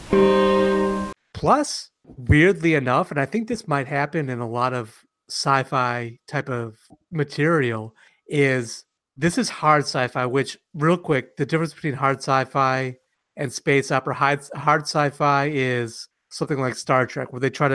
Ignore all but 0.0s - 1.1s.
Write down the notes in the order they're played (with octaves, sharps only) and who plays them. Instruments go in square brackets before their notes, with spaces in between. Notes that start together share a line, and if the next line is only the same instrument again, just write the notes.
[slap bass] G3 [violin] D#4 [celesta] G4 [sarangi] C5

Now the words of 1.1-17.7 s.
Plus, weirdly enough, and I think this might happen in a lot of sci-fi type of material, is this is hard sci-fi, which real quick, the difference between hard sci-fi and space opera, hard, hard sci-fi is something like Star Trek, where they try to